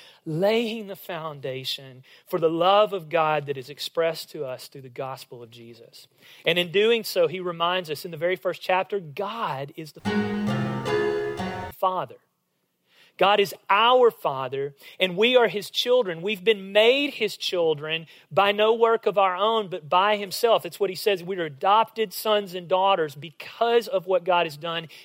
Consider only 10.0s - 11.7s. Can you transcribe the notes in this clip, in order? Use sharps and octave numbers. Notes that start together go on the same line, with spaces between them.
G#3 F#4 A#4
C3 E3 F4
F4 G#4 B4
F2 F#3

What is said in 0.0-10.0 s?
laying the foundation for the love of God that is expressed to us through the gospel of Jesus. And in doing so, he reminds us in the very first chapter God is the